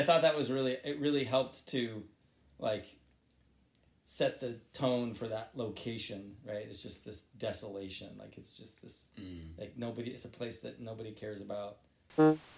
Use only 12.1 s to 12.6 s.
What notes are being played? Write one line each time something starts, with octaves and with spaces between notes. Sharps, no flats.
D#3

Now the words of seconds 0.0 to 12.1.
thought that was really it. Really helped to like set the tone for that location. Right, it's just this desolation. Like it's just this Mm. like nobody. It's a place that nobody cares about,